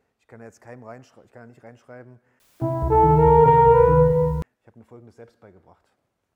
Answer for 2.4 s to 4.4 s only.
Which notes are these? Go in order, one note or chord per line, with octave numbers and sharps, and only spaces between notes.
C3 E4
C#2
A4
D#3
A#4
C#2
C3 A#4
C#2
B4
D#3
C#2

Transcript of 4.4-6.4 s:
ich habe mir Folgendes selbst beigebracht.